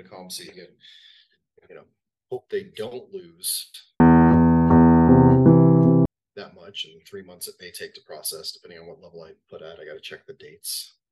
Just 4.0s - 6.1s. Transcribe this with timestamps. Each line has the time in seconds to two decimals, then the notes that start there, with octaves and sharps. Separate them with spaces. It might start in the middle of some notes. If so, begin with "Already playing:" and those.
Already playing: E2
4.31 E2
4.70 E2
5.08 C3
5.46 E3
5.84 C3